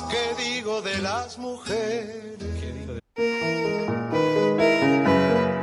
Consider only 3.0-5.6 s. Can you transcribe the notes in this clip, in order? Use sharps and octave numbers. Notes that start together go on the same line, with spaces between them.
A#3 A#4
E3
G#3
A#2
D#3 B4
G#3
E4 A#4
C#3
F#2 B4
A#3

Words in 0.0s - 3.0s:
que digo de las mujeres. ¿Qué digo de